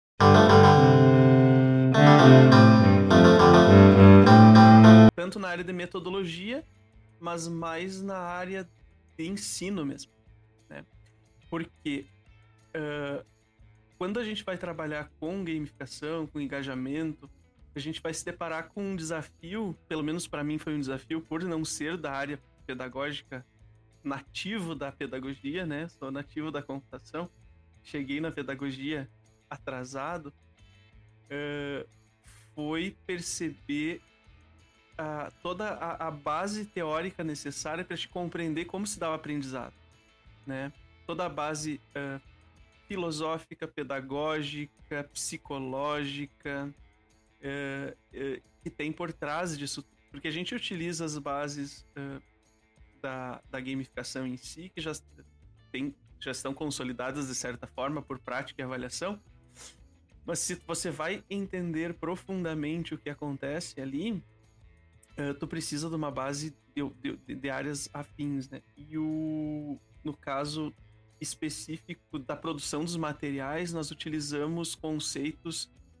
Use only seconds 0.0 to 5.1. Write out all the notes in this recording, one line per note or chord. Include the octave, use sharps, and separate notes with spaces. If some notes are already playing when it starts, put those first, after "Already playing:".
G2 D3 G3
F3 A3
G2 D3 G3
D3 G3
C3
D3 A3
G3
C3 F3 A3
A2 G3 C4
G2
F2 F3 A3
F3 A3
F2 D3 G3
F3 A3
G2
G2
A2 G3 C4
G3 C4
F3 A3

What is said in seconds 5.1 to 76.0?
Tanto na área de metodologia, mas mais na área de ensino mesmo. Né? Porque uh, quando a gente vai trabalhar com gamificação, com engajamento, a gente vai se deparar com um desafio, pelo menos para mim foi um desafio, por não ser da área pedagógica nativo da pedagogia, né? Sou nativo da computação cheguei na pedagogia atrasado, uh, foi perceber uh, toda a, a, base teórica necessária para te compreender como se dá o aprendizado, né? Toda a base uh, filosófica, pedagógica, psicológica que tem por trás disso, porque a gente utiliza as bases da, da gamificação em si, que já tem já estão consolidadas de certa forma por prática e avaliação. Mas se você vai entender profundamente o que acontece ali, uh, tu precisa de uma base de, de, de, áreas afins, né? E o, no caso específico da produção dos materiais, nós utilizamos conceitos